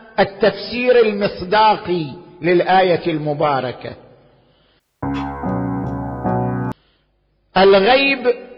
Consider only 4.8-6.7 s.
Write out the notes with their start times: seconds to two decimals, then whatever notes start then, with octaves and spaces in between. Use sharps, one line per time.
5.02 C#2
5.43 B2 F#3 B3
5.83 C#2
6.24 B2 F#3 B3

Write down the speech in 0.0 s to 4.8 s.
التفسير المصداقي للآية المباركة.